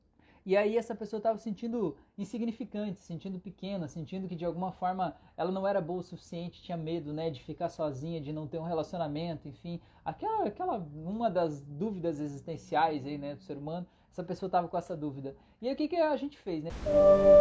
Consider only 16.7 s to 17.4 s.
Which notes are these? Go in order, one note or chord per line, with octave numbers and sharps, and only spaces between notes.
G2 D3 G3 D4 D5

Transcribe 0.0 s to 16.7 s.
e aí essa pessoa estava se sentindo insignificante, se sentindo pequena, sentindo que de alguma forma ela não era boa o suficiente, tinha medo, né, de ficar sozinha, de não ter um relacionamento, enfim, aquela, aquela uma das dúvidas existenciais aí, né, do ser humano. Essa pessoa estava com essa dúvida. E aí o que, que a gente fez? Né?